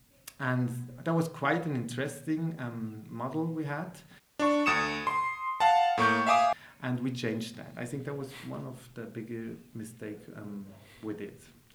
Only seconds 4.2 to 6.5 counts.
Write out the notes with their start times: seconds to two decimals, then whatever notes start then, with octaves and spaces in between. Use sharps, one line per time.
4.39 D4 C#6
4.66 D2 D#6 C#7 E7
5.07 C6
5.60 F5 F#5 A5
5.98 A2 A#3 C#6 G6
6.27 E5 F5 G#5 D6 D#6